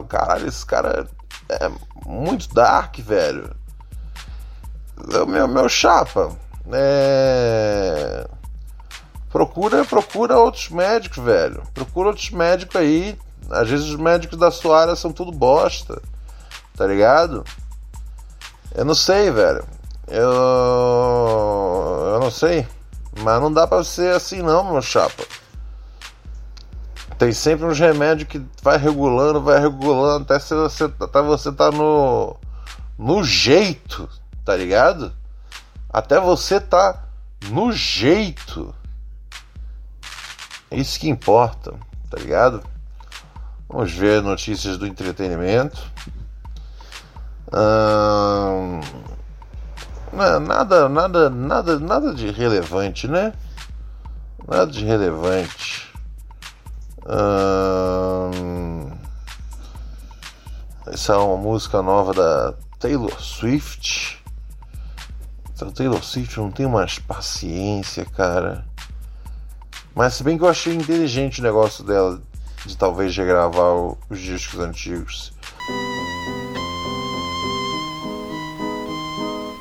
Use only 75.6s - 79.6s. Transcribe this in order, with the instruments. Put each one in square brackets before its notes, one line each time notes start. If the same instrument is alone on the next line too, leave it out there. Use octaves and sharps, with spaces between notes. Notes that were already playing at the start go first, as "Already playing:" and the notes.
Already playing: [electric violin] B5
[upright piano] C3 G3 B3
F2
C3 G3 B3
[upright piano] F2 [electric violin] C6
[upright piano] C3 G3 B3
F2
C3 G3 B3
D#3
G#3 B3 D#4
[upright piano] D#3 [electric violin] B5
[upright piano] G#3 B3 D#4 [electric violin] B5
[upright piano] D#3 [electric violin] C6
[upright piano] G#3 B3 D#4